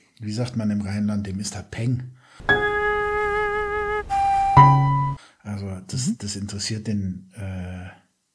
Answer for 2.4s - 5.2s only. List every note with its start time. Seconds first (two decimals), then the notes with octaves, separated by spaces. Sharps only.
2.49 G#4 G#6
4.10 G5
4.57 C#3 B5